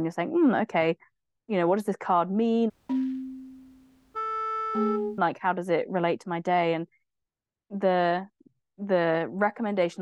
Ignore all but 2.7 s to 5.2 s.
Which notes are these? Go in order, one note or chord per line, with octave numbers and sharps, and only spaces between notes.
C4
A4
A3 G#4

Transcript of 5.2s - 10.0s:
Like how does it relate to my day? And the the recommendation